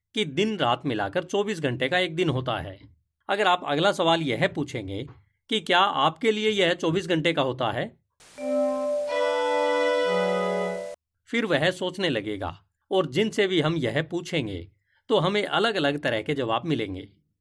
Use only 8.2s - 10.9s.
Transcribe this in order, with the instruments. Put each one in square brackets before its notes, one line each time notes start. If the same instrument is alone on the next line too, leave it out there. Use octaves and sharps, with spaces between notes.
[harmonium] C4 [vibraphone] D5
[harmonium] D4 [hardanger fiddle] B4 E5
[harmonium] F#3 G#4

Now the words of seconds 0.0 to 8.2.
कि दिन रात मिलाकर 24 घंटे का एक दिन होता है। अगर आप अगला सवाल यह पूछेंगे कि क्या आपके लिए यह 24 घंटे का होता है?